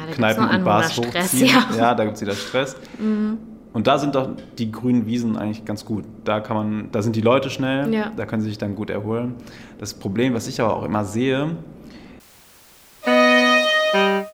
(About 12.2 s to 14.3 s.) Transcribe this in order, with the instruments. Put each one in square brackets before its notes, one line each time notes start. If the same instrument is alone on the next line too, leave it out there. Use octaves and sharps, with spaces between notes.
[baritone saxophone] B3 [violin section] D#5
[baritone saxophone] G3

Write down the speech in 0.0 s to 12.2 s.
Ja, Kneipen und Bars Anwohnerstress, hochziehen. ja. Mhm. ja, da gibt es wieder Stress. Und da sind doch die grünen Wiesen eigentlich ganz gut. Da kann man, da sind die Leute schnell, Ja. da können sie sich dann gut erholen. Das Problem, was ich aber auch immer sehe,